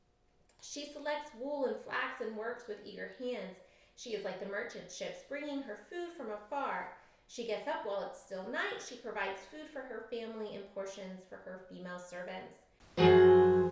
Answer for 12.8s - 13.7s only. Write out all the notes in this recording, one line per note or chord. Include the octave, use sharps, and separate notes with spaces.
F#2 F3 F#3 F#4 G#4 C5